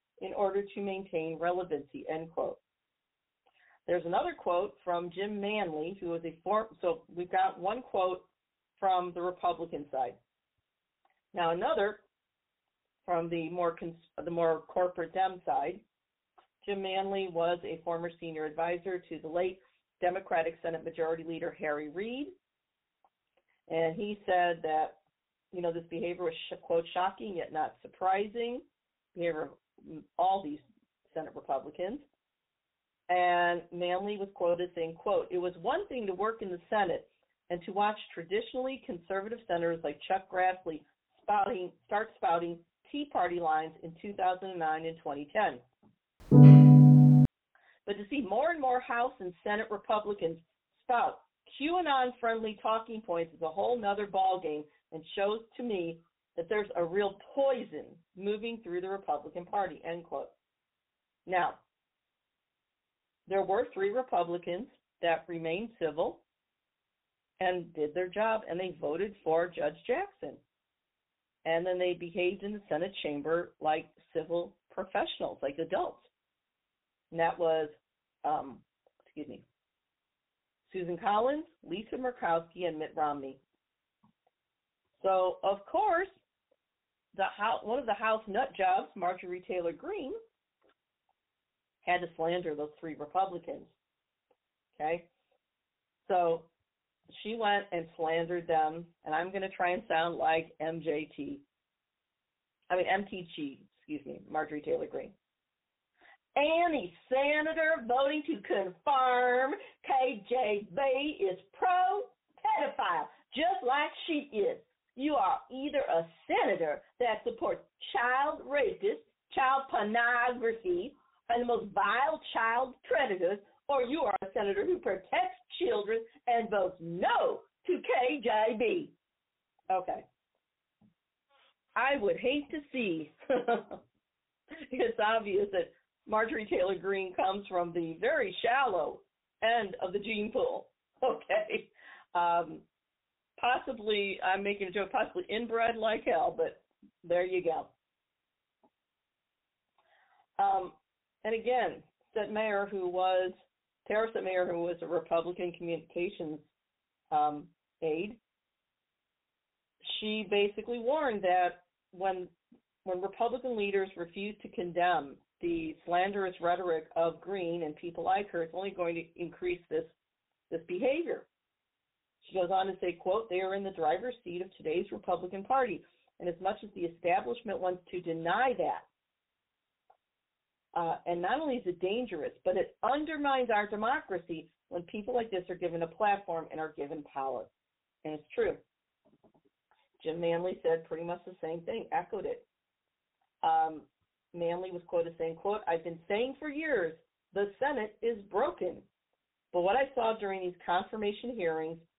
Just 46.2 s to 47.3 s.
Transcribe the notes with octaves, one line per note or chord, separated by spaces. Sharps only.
D3 G#3 B3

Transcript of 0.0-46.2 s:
in order to maintain relevancy, end quote. There's another quote from Jim Manley, who was a former, so we've got one quote from the Republican side. Now another from the more cons- the more corporate Dem side. Jim Manley was a former senior advisor to the late Democratic Senate Majority Leader Harry Reid, and he said that you know this behavior was quote shocking yet not surprising behavior of all these Senate Republicans. And Manley was quoted saying, quote, it was one thing to work in the Senate and to watch traditionally conservative senators like Chuck Grassley spouting, start spouting Tea Party lines in 2009 and 2010.